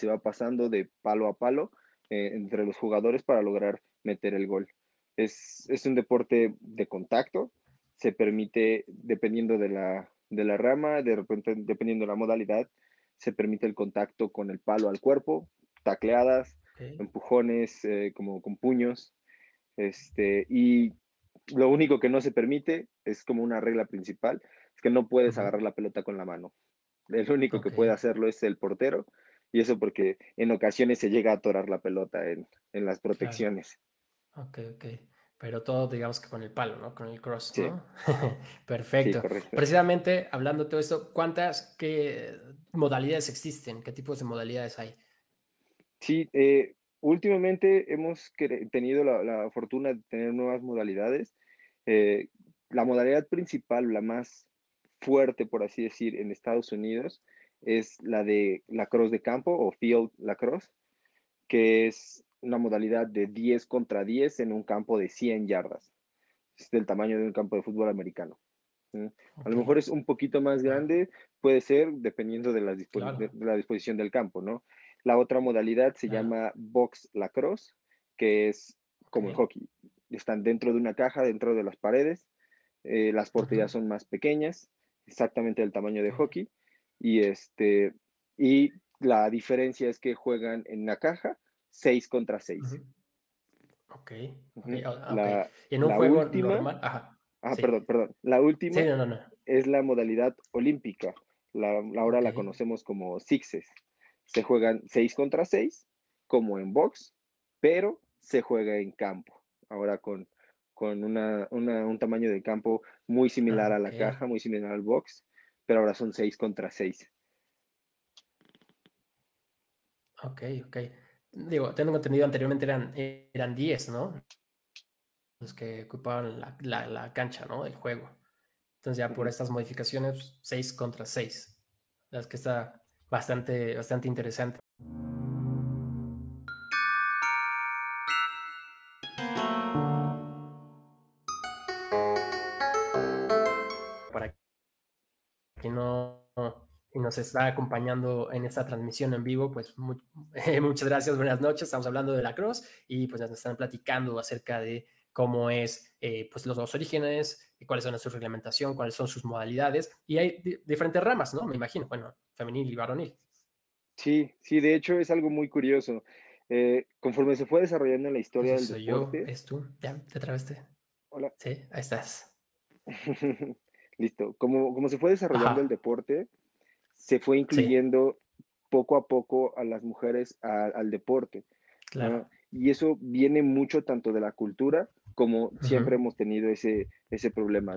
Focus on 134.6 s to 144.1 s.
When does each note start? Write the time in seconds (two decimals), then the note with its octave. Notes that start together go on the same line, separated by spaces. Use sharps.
134.81 D#2 C3
136.48 F6
136.71 D6 F#6 G6 A6 C#7 D#7
137.22 A#5 F6 C#7 D7
138.08 E6 F#6 B6 C7 E7 F7
139.03 G#5
139.18 A#3 B3 C5
139.35 F#3 A3 A#3
139.74 D3
141.28 D#6
141.44 F#5
141.69 F#4
141.92 G#2
142.16 F#4
142.32 F#4
142.61 C#4
142.74 A4
142.94 C2
143.30 A3
143.46 C5
143.70 C#6